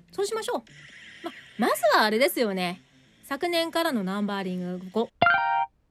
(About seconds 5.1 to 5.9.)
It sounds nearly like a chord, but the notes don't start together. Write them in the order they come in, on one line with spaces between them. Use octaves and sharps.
F5 F6 G6 G5 A#5